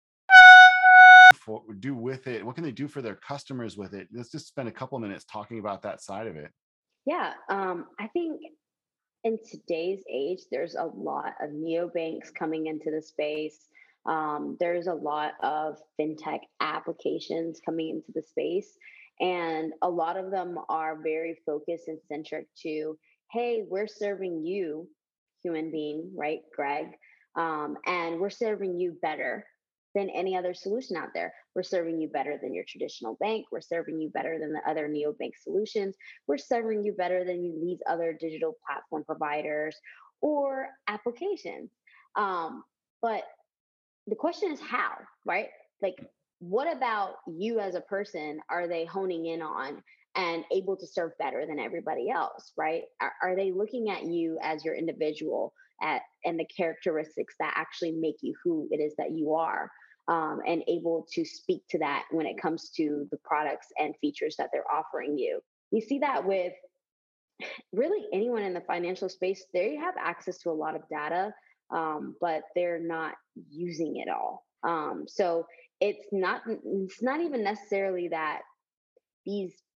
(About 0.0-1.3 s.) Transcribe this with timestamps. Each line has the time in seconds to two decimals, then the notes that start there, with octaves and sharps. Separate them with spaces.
0.32 F#5
0.82 F#5